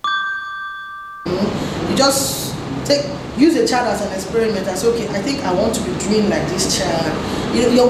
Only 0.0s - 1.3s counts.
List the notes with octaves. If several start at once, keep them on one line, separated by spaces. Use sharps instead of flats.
D6 G6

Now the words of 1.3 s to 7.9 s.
know. You just take, use a child as an experiment and say, okay, I think I want to be doing like this child. You know, your